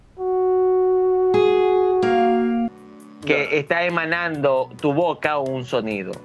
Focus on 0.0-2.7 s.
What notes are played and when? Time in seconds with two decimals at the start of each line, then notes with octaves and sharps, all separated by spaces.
0.19 F#4
1.34 G#4
2.02 A#3 F5